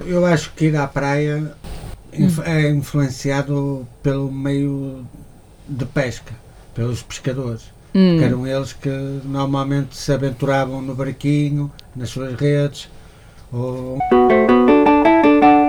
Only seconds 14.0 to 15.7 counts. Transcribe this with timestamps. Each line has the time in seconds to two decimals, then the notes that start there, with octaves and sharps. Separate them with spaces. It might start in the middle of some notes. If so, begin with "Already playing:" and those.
Already playing: F#5
14.11 B3 F#4
14.30 A3 C5
14.48 B3 F#4
14.68 D4 A4
14.86 D4 A5
15.05 E4 A5
15.23 D4 A4
15.42 D4 F#5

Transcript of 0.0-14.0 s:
Eu acho que ir à praia inf- é influenciado pelo meio de pesca, pelos pescadores. Hum, que eram eles que normalmente se aventuravam no barquinho, nas suas redes, ou